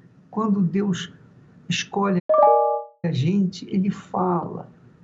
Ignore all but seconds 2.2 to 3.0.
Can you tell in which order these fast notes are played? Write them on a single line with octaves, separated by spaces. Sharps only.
D#5 D6 D5 G#5 A#4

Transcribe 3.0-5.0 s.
a gente, Ele fala.